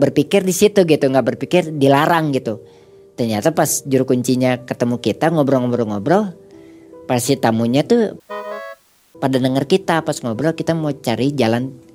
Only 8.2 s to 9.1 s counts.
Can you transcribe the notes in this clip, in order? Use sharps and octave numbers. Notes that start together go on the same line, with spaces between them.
G#3 B4 D#5
G#3 D#5
C#5 E5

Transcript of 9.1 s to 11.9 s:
pada denger kita pas ngobrol kita mau cari jalan